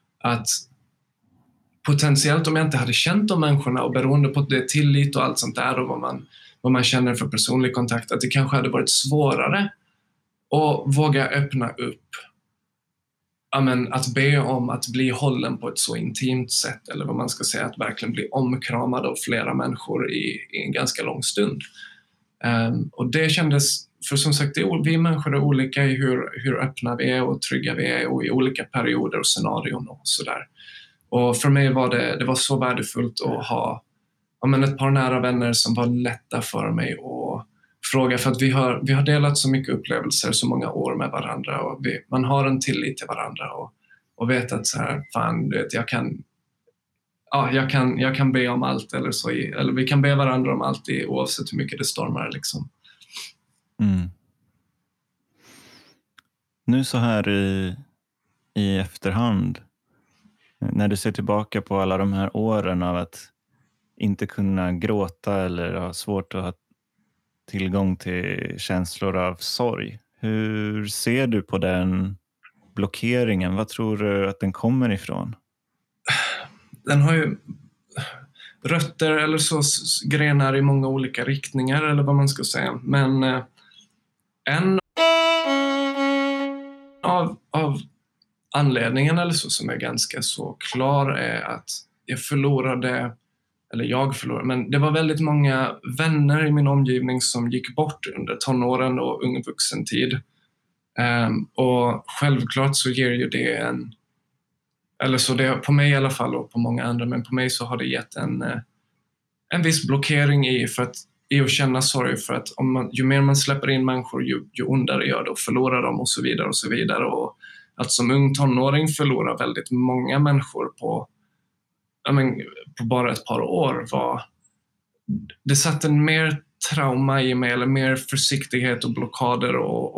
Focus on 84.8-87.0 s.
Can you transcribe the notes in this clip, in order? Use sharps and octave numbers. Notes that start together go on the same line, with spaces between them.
E4
C#4
C#4